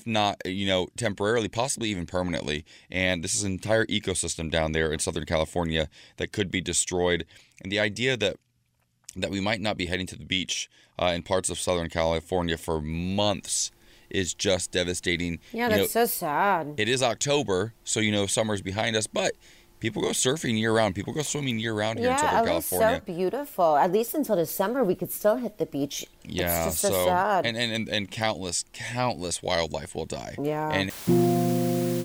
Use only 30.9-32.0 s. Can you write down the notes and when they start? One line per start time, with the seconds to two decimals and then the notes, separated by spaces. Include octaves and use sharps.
31.07 B2 F3 B3 F4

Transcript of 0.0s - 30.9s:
not, you know, temporarily, possibly even permanently. And this is an entire ecosystem down there in Southern California that could be destroyed. And the idea that that we might not be heading to the beach uh, in parts of Southern California for months is just devastating. Yeah, You know, that's so sad. it is October, so you know summer's behind us, but people go surfing year round. People go swimming year round here in Yeah, Southern it was California. so beautiful. At least until December, we could still hit the beach. yeah, it's just so, so sad. and, and and and countless countless wildlife will die. Yeah, and